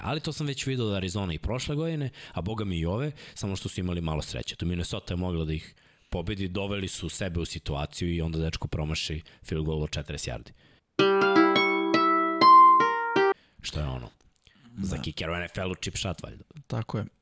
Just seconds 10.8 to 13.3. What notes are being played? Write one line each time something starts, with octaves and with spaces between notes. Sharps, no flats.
G3
F5
E4
C#6
E5
C6
A#4
G4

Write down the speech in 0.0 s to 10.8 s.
Ali to sam već vidio da Arizona i prošle godine, a boga mi i ove, samo što su imali malo sreće. To Minnesota je mogla da ih pobedi, doveli su sebe u situaciju i onda dečko promaši field goal od 40 yardi.